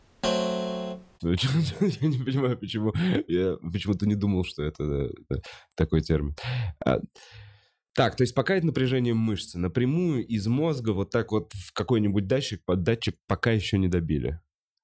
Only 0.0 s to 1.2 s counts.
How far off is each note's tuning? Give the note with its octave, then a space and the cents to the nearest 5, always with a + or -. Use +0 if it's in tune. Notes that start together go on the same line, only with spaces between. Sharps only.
F#3 -10 A3 +0 C4 +0